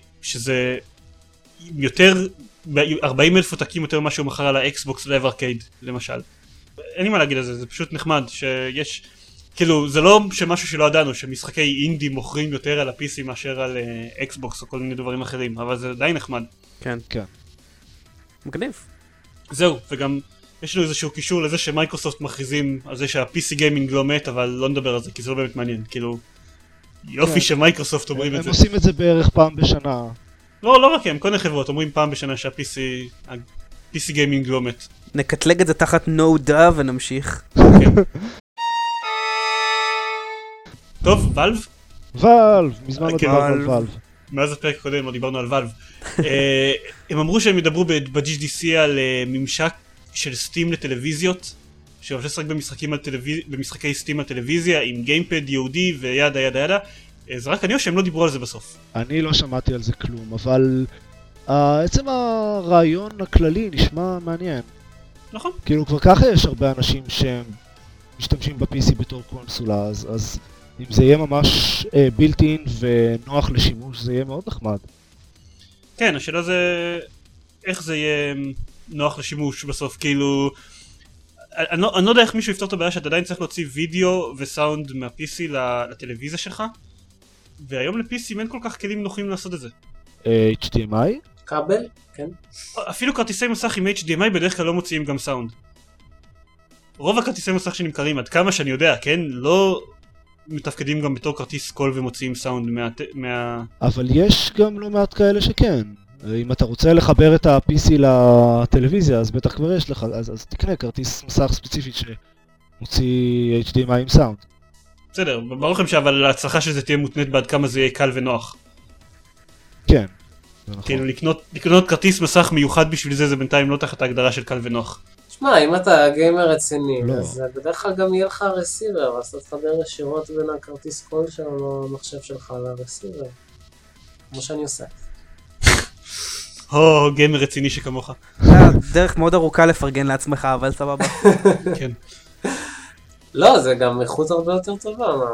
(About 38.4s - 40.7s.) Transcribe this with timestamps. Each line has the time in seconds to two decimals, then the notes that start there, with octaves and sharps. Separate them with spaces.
38.58 A#5
39.04 A4 D5 E5 D#6